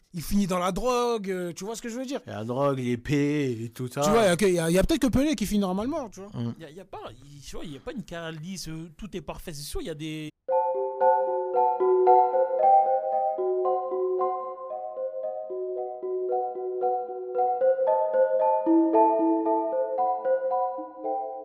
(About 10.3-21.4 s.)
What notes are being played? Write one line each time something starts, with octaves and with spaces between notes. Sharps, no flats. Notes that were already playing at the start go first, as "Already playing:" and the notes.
C5 F#5 A5
G4
C5 F#5 A5
F#4
B4 F#5 A5
F#4
B4 F#5 A5
C5
D#5 G5
C5
D#5 G5
F#4
C5 F#5 C6
F#4
C5 F#5 C6
C5
D#5 F#5
C5
D#5 F#5
F#4
B4 D#5 F#5
F#4
B4 D#5 F#5
F#4
B4 F#5
F#4
B4 F#5
C5
D#5 A5
C5
D#5 A5
E4
A4 E5 A5
E4
A4 E5 A5
C5
F#5 B5
C5
F#5 B5
D#4
A4 C5 E5 G5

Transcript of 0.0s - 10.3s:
Il finit dans la drogue. euh, Tu vois ce que je veux dire? Il y a la drogue, l'épée et tout ça. Tu vois, il y a y peut-être que Pelé qui finit normalement, tu vois. Il y a, y a pas, il, tu vois, il y a pas une carrière lisse, euh, tout est parfait. C'est sûr, il y a des.